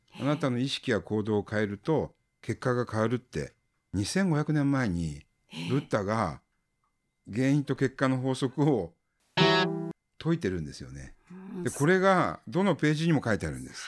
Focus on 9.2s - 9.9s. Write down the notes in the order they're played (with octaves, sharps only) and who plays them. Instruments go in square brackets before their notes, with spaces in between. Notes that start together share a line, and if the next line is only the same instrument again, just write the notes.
[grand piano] E3 G3 [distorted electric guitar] F#3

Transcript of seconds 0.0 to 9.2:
あなたの意識や行動を変えると結果が変わるって、2500年前に ブッダが原因と結果の法則を